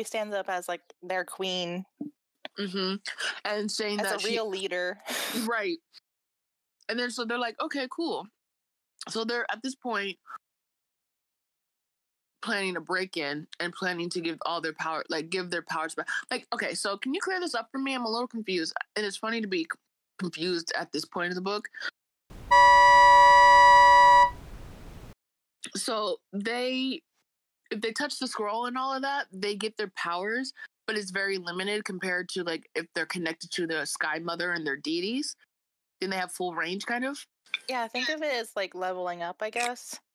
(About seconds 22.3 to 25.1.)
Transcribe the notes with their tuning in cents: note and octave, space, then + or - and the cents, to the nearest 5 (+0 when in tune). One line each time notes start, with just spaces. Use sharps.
D5 -45 B5 -20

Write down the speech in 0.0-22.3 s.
stands up as like their queen, hmm and saying as that a she- real leader. right, and then so they're like, okay, cool. So they're at this point planning to break in and planning to give all their power, like give their powers back. Like, okay, so can you clear this up for me? I'm a little confused, and it's funny to be confused at this point in the book.